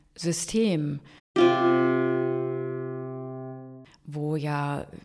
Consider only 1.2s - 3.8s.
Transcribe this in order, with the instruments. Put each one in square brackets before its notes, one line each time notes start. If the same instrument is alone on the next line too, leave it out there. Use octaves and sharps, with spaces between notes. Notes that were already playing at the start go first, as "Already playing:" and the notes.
[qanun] C3 F4 G4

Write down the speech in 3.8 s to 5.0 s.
wo ja